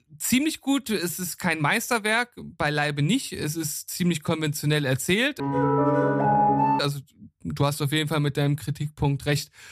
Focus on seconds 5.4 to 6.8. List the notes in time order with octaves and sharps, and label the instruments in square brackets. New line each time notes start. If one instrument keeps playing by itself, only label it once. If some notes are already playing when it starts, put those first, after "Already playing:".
Already playing: [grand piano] C#3
[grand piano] C#3 [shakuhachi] B4
[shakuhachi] A4
[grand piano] D4
[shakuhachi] A4
B4
[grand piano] G#3
[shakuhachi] A5
[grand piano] C#3 [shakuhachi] G#5
[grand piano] C#3
[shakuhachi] A5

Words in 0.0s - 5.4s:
ziemlich gut. Es ist kein Meisterwerk, beileibe nicht. Es ist ziemlich konventionell erzählt.